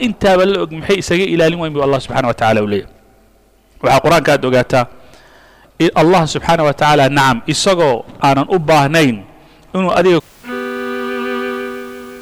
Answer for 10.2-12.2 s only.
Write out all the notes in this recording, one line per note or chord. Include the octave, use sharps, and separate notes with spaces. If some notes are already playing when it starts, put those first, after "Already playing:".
B3 G4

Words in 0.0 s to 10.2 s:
intaaba la og maxay isaga ilaalin wayn bu allah subxana wa tacala u waxaa qur'aanka aad ogaataa allah subxaana wa tacaala nacam isagoo aanan u baahnayn inuu adiga